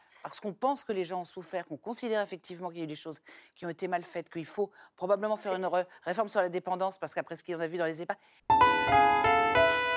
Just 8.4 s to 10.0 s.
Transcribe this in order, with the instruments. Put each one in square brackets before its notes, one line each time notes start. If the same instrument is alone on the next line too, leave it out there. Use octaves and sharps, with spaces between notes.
[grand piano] A5
[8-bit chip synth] B4 [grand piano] B5
[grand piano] F5
[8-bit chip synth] G#4 [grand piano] G#5
[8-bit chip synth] A4 [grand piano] F5
[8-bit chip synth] B4 [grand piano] E5